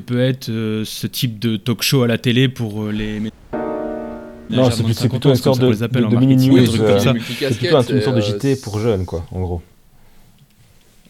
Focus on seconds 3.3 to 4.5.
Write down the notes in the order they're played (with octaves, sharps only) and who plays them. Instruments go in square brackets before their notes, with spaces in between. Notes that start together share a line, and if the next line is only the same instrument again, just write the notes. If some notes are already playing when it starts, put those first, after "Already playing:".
[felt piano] A#3 D4 D#4 F#4 A4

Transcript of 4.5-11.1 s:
moins de 50 ans, une sorte de, de, de mini news, euh, c'est plutôt une sorte de JT pour jeunes, quoi, en gros.